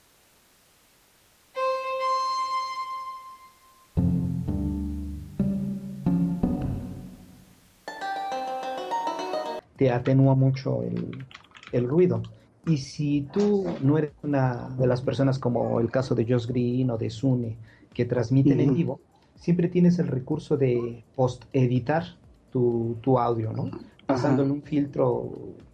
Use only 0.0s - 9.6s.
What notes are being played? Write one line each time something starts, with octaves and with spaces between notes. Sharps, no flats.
C5
C6
F2 C3 F3 C4
D2 G2
C#3 G3
F3 C#4
D#1 F#3 B3 D4
F#1 C2 C3
A5
G4
G5
C4
C4
C4
F#4
A#5
E4
F#4
D#5
A#3